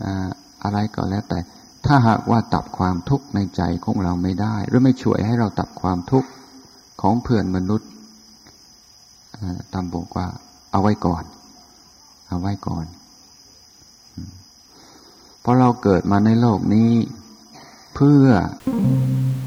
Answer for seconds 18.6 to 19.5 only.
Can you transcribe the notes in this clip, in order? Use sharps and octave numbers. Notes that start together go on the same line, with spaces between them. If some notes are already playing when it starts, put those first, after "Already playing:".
C4
A#3
G3
C3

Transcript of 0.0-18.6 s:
อะไรก็แล้วแต่ถ้าหากว่าตับความทุกข์ในใจของเราไม่ได้ หรือไม่ช่วยให้เราตับความทุกข์ของเพื่อนมนุษย์ตามบอกว่าเอาไว้ก่อนเอาไว้ก่อนเพราะเราเกิดมาในโลกนี้เพื่อ